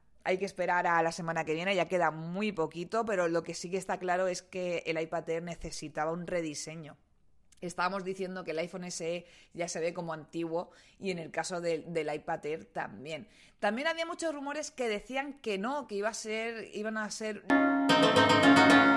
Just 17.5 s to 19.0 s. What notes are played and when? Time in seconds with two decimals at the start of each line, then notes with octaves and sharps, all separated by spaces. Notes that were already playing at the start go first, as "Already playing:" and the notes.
Already playing: C#4 D#4 F4
17.89 C4 D#4
18.02 A3 C4
18.16 C4 D#4
18.29 C4 D#4
18.43 C#4 F4
18.56 D#4 F#4
18.70 C#4 F4